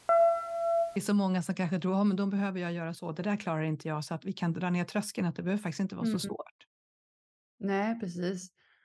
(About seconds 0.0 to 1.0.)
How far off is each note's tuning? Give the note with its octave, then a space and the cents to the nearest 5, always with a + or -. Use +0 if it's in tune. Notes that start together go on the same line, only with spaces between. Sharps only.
E5 +35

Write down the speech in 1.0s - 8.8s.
är så många som kanske tror, att oh, då behöver jag göra så, det där klarar inte jag, så att vi kan dra ner tröskeln, att det behöver faktiskt inte vara mm. så svårt. Nej, precis.